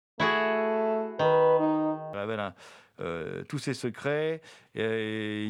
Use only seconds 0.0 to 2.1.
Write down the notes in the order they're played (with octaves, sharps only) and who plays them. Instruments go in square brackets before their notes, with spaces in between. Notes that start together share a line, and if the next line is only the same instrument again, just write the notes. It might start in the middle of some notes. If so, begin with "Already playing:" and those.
[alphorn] A3 [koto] E4 F#4 G#4
[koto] D#3 [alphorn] B4
[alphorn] D#4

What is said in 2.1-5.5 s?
révèle tous ses secrets. Il